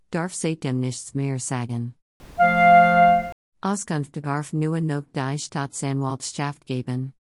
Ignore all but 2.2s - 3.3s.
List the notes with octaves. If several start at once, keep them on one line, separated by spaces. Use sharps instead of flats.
F3 A3 F5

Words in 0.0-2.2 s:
darf seitdem nichts mehr sagen.